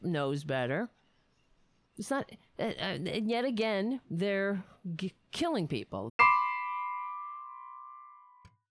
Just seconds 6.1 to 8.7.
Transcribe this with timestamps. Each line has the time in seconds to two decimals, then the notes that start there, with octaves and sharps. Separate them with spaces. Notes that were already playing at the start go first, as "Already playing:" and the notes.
6.19 B5 C6 D6 C7 E7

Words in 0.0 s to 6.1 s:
knows better. It's not, uh, uh, and yet again, they're g- killing people.